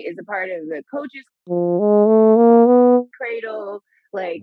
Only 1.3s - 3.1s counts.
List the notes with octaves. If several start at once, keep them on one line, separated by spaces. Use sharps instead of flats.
F3
G#3
A3
A#3
B3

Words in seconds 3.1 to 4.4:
cradle. Like